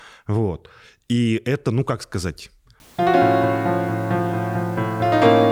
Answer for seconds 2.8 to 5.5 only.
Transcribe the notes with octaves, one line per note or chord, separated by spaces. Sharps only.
F3 F4
F#4
C#4 F4
A2
A2
F3
A2
F3
A2
F3
A2
A2 F4
D#4
A2 A#3 C#4